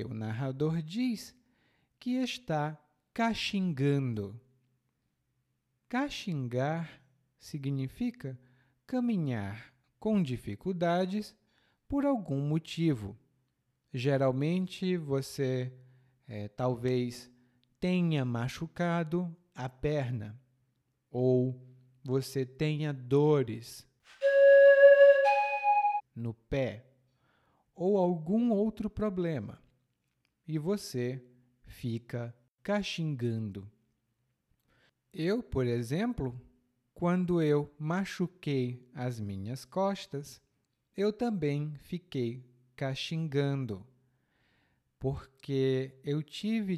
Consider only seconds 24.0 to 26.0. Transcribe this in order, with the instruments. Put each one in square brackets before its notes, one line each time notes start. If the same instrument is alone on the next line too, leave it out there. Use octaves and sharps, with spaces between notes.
[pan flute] C#5
G#5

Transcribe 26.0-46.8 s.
no pé ou algum outro problema e você fica caxingando. Eu, por exemplo, quando eu machuquei as minhas costas, eu também fiquei caxingando porque eu tive